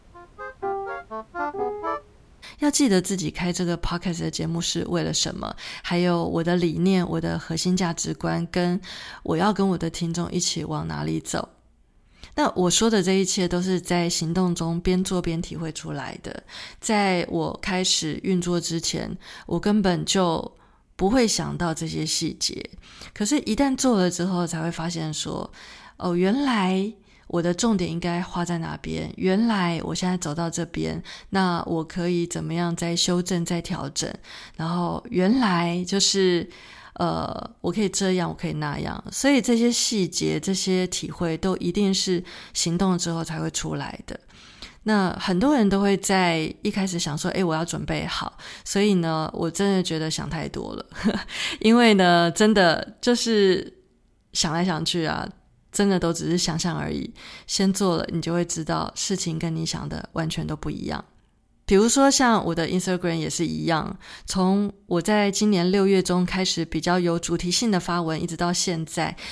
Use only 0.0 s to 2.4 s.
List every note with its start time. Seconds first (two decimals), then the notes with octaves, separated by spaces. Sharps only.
0.14 F4
0.38 G#4 C5
0.62 F4 G4
0.86 A#4 C#5 F5
1.10 A3
1.34 D4 F4
1.54 G4
1.58 B3 G#4
1.83 E4 A4 D5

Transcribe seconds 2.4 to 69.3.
要记得自己开这个 podcast 的节目是为了什么，还有我的理念、我的核心价值观，跟 我要跟我的听众一起往哪里走。那我说的这一切都是在行动中边做边体会出来的。在我开始运作之前，我根本就不会想到这些细节，可是，一旦做了之后，才会发现说。哦，原来我的重点应该花在哪边？原来我现在走到这边，那我可以怎么样再修正、再调整？然后原来就是，呃，我可以这样，我可以那样。所以这些细节、这些体会，都一定是行动了之后才会出来的。那很多人都会在一开始想说：“诶，我要准备好。”所以呢，我真的觉得想太多了，因为呢，真的就是想来想去啊。真的都只是想象而已，先做了，你就会知道事情跟你想的完全都不一样。比如说，像我的 Instagram 也是一样，从我在今年六月中开始比较有主题性的发文，一直到现在，